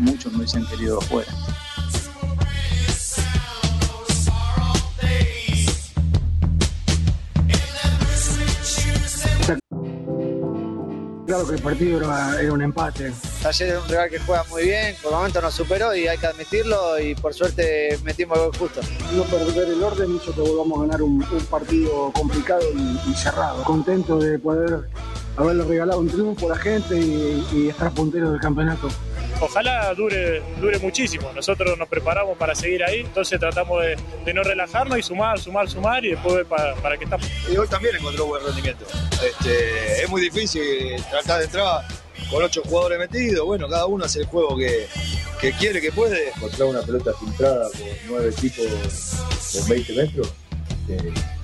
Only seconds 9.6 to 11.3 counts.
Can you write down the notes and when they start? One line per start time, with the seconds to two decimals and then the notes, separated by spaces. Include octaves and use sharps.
9.71 E2 C3 E3
10.07 C3 E3 G3 C4
10.42 G2 E3 A3
10.78 E3 A3 D4 G4